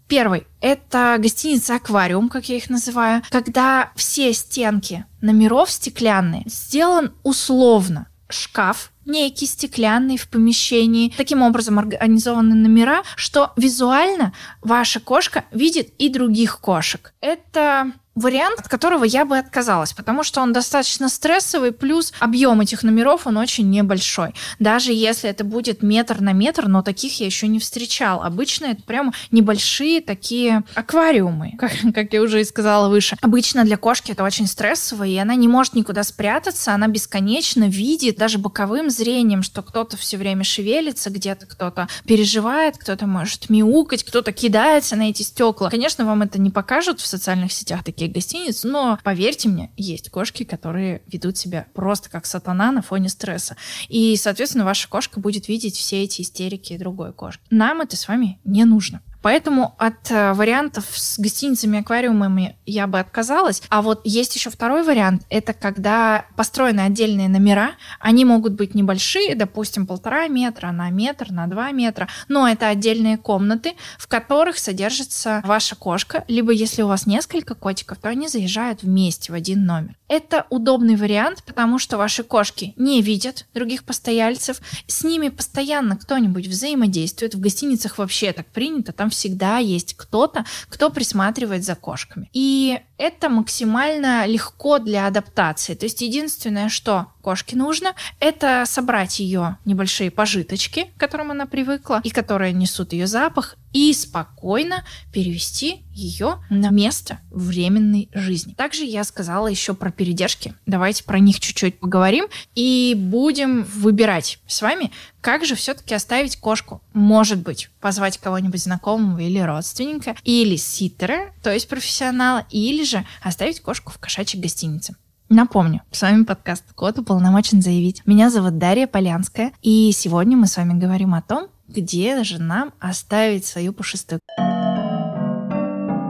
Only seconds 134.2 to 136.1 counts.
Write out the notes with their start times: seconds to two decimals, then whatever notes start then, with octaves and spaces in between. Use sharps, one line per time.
134.29 E5
134.37 D3 F#3 A#3 C#4 F5
134.51 E5
134.63 E5
134.75 E3 A3 C#4 D#5
135.13 D3 G3 A#3
135.50 G3 B3 D4 D5
135.88 D3 F3 G#3 C4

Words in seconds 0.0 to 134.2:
Первый– это гостиница «Аквариум», как я их называю, когда все стенки номеров стеклянные сделан условно. Шкаф некий стеклянный в помещении. Таким образом организованы номера, что визуально ваша кошка видит и других кошек. Это вариант, от которого я бы отказалась, потому что он достаточно стрессовый, плюс объем этих номеров, он очень небольшой. Даже если это будет метр на метр, но таких я еще не встречал. Обычно это прямо небольшие такие аквариумы, как, как я уже и сказала выше. Обычно для кошки это очень стрессово, и она не может никуда спрятаться, она бесконечно видит даже боковым зрением, что кто-то все время шевелится, где-то кто-то переживает, кто-то может мяукать, кто-то кидается на эти стекла. Конечно, вам это не покажут в социальных сетях такие таких гостиниц, но поверьте мне, есть кошки, которые ведут себя просто как сатана на фоне стресса. И, соответственно, ваша кошка будет видеть все эти истерики другой кошки. Нам это с вами не нужно. Поэтому от э, вариантов с гостиницами, аквариумами я бы отказалась. А вот есть еще второй вариант. Это когда построены отдельные номера. Они могут быть небольшие, допустим, полтора метра на метр, на два метра. Но это отдельные комнаты, в которых содержится ваша кошка. Либо если у вас несколько котиков, то они заезжают вместе в один номер. Это удобный вариант, потому что ваши кошки не видят других постояльцев. С ними постоянно кто-нибудь взаимодействует. В гостиницах вообще так принято. Там всегда есть кто-то, кто присматривает за кошками. И это максимально легко для адаптации. То есть единственное, что кошке нужно, это собрать ее небольшие пожиточки, к которым она привыкла, и которые несут ее запах, и спокойно перевести ее на место временной жизни. Также я сказала еще про передержки. Давайте про них чуть-чуть поговорим и будем выбирать с вами, как же все-таки оставить кошку. Может быть, позвать кого-нибудь знакомого или родственника, или ситера, то есть профессионала, или же оставить кошку в кошачьей гостинице. Напомню, с вами подкаст «Кот уполномочен заявить». Меня зовут Дарья Полянская, и сегодня мы с вами говорим о том, где же нам оставить свою пушистую